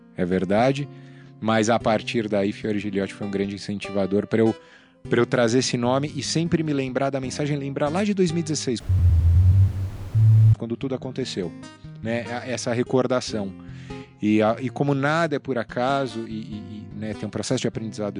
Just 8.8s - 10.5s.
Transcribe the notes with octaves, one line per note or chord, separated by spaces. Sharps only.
F#2
F2
E2
F2
F#2
G2
A2